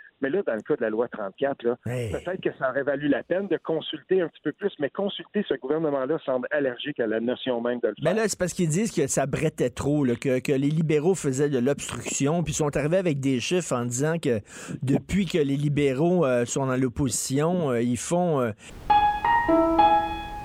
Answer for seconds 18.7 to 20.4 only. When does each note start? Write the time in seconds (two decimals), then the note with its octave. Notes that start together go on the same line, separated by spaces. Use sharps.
18.90 G#5
19.25 A#5
19.48 E4
19.79 G#5